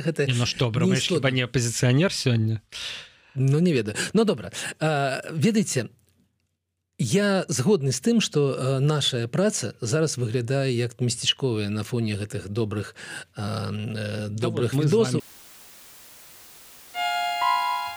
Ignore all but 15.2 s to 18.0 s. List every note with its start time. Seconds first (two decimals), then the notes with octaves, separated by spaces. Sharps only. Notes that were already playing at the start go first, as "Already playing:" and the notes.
16.95 F5 G#5
17.42 B5 C6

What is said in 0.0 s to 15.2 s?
гэта ну што не апозіцыянер сёння Ну не ведаю. Ну добра ведаеце Я згодны з тым, што нашая праца зараз выглядае як месцічковая на фоне гэтых добрых э, добрых відосаў